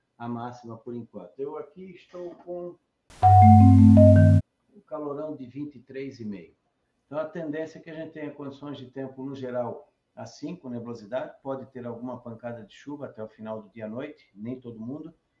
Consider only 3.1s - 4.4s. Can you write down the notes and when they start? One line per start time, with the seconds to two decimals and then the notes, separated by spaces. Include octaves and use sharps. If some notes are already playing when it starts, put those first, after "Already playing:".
3.22 G2 F#5
3.42 A3
3.60 C4
3.78 A3
3.97 G2 D#5
4.16 D#3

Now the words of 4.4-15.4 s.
o calorão de 23,5. Então a tendência é que a gente tenha condições de tempo no geral assim, com nebulosidade, pode ter alguma pancada de chuva até o final do dia à noite, nem todo mundo.